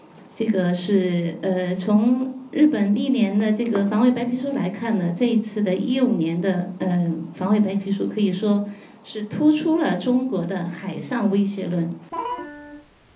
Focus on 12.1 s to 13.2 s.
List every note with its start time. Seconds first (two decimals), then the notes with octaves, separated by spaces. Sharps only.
12.12 E4
12.19 A#4
12.25 B4
12.32 F4
12.38 D4